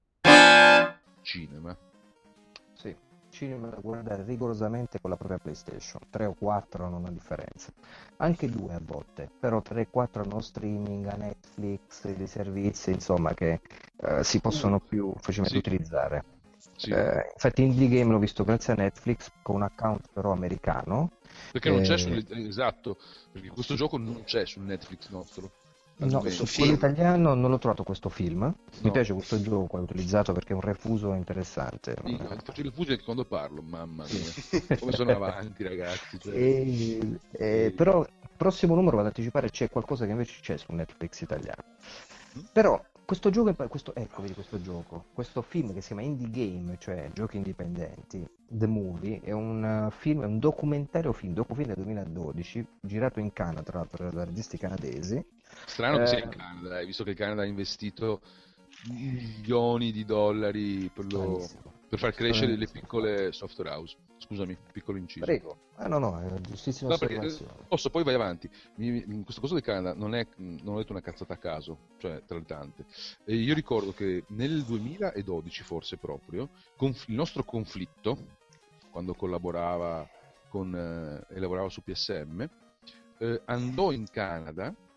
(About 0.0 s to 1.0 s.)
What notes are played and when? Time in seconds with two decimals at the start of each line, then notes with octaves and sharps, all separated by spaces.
0.25 F3 B3 D4 G#5 A5